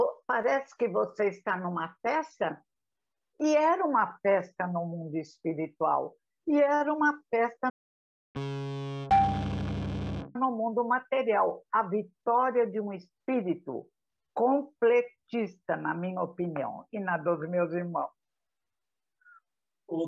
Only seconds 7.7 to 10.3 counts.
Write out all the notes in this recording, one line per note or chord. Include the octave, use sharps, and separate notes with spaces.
C#3
C#2 G2 G5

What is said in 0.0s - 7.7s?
Parece que você está numa festa e era uma festa no mundo espiritual, e era uma festa